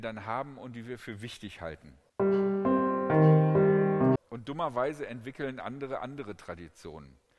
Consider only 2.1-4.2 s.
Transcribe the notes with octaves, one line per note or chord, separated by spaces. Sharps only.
G3
C4
D#3
G3
C3